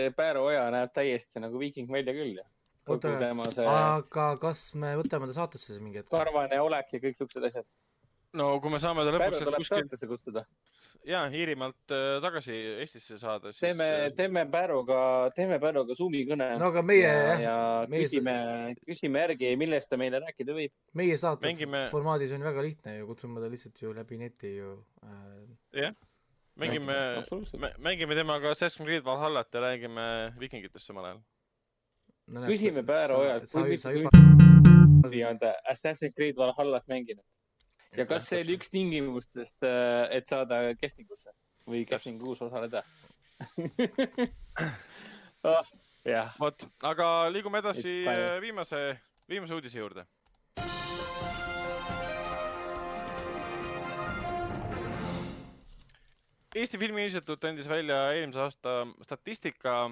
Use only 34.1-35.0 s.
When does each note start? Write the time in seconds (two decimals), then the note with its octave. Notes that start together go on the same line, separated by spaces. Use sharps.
34.13 F2 D3 F3
34.39 F3
34.65 F3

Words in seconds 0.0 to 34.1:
Pääru Oja näeb täiesti nagu viiking välja küll ju. Oota, see aga kas me võtame ta saatesse siis mingi hetk? karvane olek ja kõik siuksed asjad. no kui me saame ta lõpuks kutsuda. Ja Iirimaalt äh, tagasi Eestisse saada, siis teeme, teeme Pääruga, teeme Pääruga Zoomi kõne. no aga meie ja, jah, ja meie- küsime, küsime järgi, millest ta meile rääkida võib. meie saate Mängime- formaadis on väga lihtne ju, kutsume ta lihtsalt ju läbi neti ju äh,. jah, mängime, mängime temaga Assassin's Creed Valhallat ja räägime viikingitest samal ajal. No, küsime Pääru Ojalt, kui mitu juba...